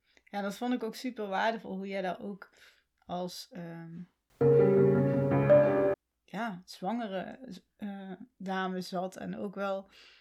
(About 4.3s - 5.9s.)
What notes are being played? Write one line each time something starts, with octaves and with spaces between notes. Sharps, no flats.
C#3 A#4
G3
C#3
C#3
C#3
C#2
D4 D5
G4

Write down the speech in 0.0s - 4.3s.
ja, dat vond ik ook super waardevol. Hoe jij daar ook als ehm,